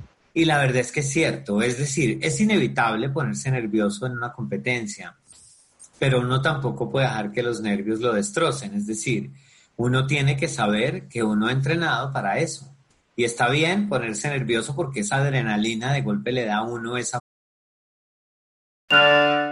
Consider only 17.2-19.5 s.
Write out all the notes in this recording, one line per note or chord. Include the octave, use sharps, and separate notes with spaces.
D3 F6 F#6 F7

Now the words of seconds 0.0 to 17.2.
Y la verdad es que es cierto, es decir, es inevitable ponerse nervioso en una competencia pero uno tampoco puede dejar que los nervios lo destrocen. Es decir, uno tiene que saber que uno ha entrenado para eso. Y está bien ponerse nervioso porque esa adrenalina de golpe le da a uno esa